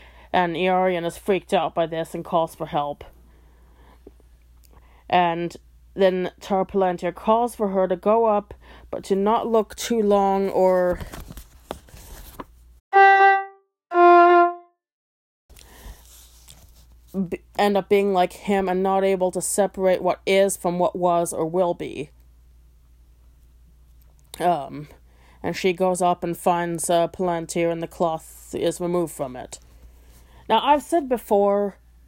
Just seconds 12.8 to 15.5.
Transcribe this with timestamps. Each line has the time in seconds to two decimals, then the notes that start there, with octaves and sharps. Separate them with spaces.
12.95 G4
13.94 F4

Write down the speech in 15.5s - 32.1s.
b- end up being like him and not able to separate what is from what was or will be. Um, and she goes up and finds uh, Palantir, and the cloth is removed from it. Now, I've said before,